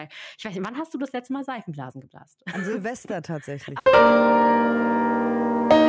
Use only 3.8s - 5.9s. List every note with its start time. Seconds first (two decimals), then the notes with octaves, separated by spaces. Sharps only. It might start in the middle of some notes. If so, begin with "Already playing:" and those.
3.86 C5
3.93 G2 D#3 A#3 A#4 D5
5.71 D#4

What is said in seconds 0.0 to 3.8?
Weil ich weiß nicht, wann hast du das letzte Mal Seifenblasen geblasen? An Silvester tatsächlich.